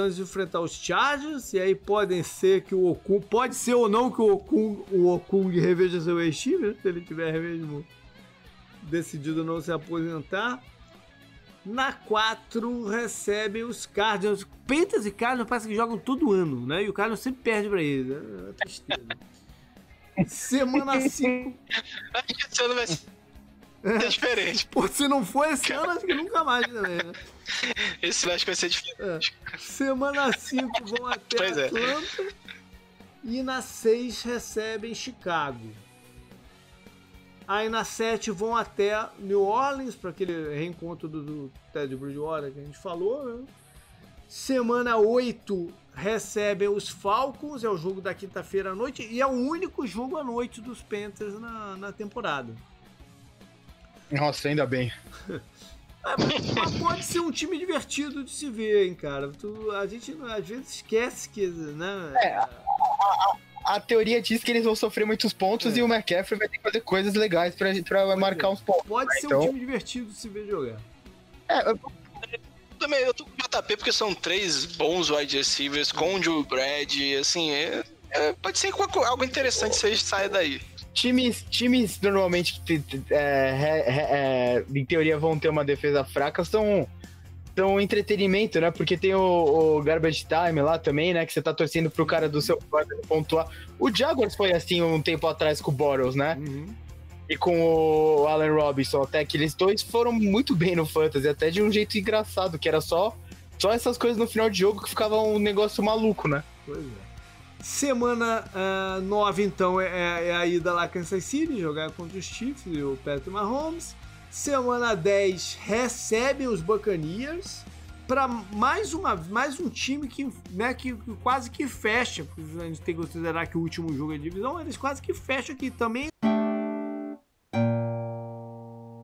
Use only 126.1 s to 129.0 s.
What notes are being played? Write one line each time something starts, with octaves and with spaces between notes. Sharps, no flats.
A3 D4 G4 E5 F#5 G5
A#2 G5